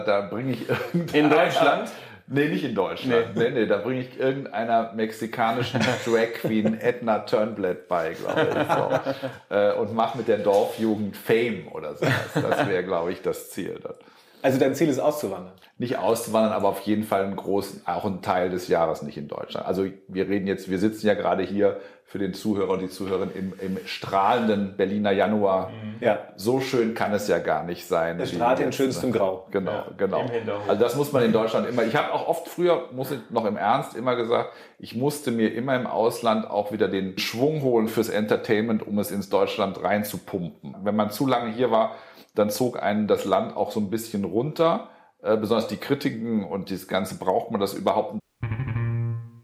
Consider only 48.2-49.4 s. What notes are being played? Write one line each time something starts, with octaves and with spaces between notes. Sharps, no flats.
A#2
A2
C3
A2
A#2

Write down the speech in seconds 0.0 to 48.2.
da bringe ich irgendein In Deutschland? Nee, nicht in Deutschland. Nee, nee, da bringe ich irgendeiner mexikanischen Drag Queen Edna Turnblad bei, glaube ich. So. Äh, und mache mit der Dorfjugend Fame oder sowas. Das wäre, glaube ich, das Ziel. Dann. Also dein Ziel ist auszuwandern? Nicht auszuwandern, aber auf jeden Fall einen großen, auch einen Teil des Jahres nicht in Deutschland. Also wir reden jetzt, wir sitzen ja gerade hier für den Zuhörer und die Zuhörerin im, im strahlenden Berliner Januar. Mhm. Ja. So schön kann es ja gar nicht sein. Es strahlt in schönstem Grau. Genau, Ja, genau. Also das muss man in Deutschland immer. Ich habe auch oft früher, muss ich noch im Ernst immer gesagt, ich musste mir immer im Ausland auch wieder den Schwung holen fürs Entertainment, um es ins Deutschland reinzupumpen. Wenn man zu lange hier war, dann zog einen das Land auch so ein bisschen runter. Äh, besonders die Kritiken und das Ganze braucht man das überhaupt. Und